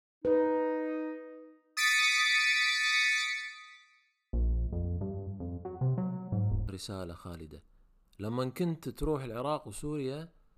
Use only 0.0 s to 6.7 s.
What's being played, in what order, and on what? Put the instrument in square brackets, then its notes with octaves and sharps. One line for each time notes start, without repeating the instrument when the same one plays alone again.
[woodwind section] D#4 [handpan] B4
[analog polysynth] D#6 A6 B6 C#7 D7
[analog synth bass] A#1
F2
G2
F2
F#3
C3
F#3
G#2
D#1